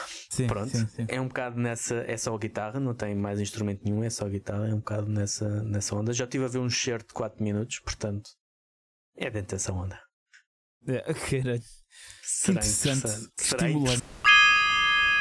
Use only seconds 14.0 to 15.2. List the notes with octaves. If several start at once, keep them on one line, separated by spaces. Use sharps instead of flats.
D6 D#6 G#6 C7 D#7 G7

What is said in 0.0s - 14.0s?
sim, Pronto, sim, é um bocado nessa. É só guitarra, não tem mais instrumento nenhum, é só guitarra, é um bocado nessa, nessa onda. Já estive a ver um share de 4 minutos, portanto, é dentro dessa onda. É, caralho. Será Interessante. Será estimulante.